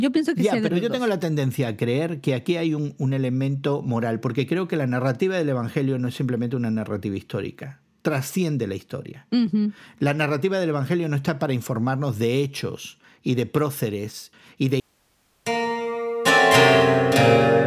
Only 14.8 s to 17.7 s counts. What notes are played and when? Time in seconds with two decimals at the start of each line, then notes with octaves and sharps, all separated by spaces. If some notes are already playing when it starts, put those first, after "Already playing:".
15.46 A#3
16.25 C4 C#4 F#4 A4 D5 E5
16.51 F#2 C3 F#3 G5 C6
17.12 A#2 C#3